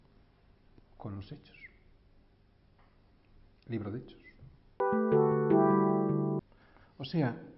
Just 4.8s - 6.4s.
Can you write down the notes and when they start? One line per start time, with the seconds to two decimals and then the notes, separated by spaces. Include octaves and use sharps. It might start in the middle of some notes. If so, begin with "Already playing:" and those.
Already playing: G4 B4
4.92 A3
5.11 D3 F#4 A4
5.31 D3
5.50 G3 E4 G4
5.70 G3
5.89 D3
6.09 D3